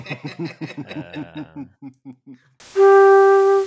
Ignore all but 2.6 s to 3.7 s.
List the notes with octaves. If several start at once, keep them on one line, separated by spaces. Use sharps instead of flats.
G4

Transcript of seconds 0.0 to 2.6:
Eh,